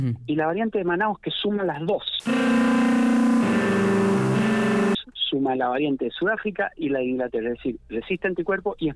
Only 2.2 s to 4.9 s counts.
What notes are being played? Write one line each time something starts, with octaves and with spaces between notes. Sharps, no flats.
A#3 C4
A2 G3
C2
G3 A3